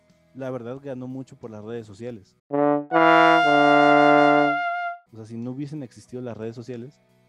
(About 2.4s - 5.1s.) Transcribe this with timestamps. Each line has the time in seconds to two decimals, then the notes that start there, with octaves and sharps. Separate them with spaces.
2.51 D3
2.93 E3 F5
3.45 D3